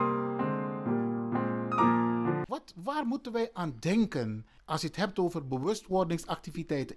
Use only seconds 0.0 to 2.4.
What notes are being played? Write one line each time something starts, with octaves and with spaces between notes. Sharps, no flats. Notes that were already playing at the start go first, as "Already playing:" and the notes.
Already playing: C3 G3 A#3 C6 D#6
D3 G#3 C4
A#2 G3 A#3
A#2 G#3 C4
D#6
A#2 F3 A#3 A#5 D6
D3 F3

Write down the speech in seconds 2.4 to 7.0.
Wat, waar moeten wij aan denken als je het hebt over bewustwordingsactiviteiten?